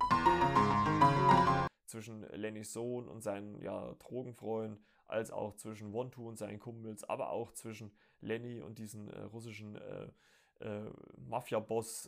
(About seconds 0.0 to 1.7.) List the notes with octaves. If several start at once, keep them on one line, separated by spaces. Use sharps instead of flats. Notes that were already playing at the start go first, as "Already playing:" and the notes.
B5
E2 C6
F3 A#5
C#3 A#5
G#2 C6
G#2
D#3
C#3 B5
F#3
F2 A#5
B5
C#3 C6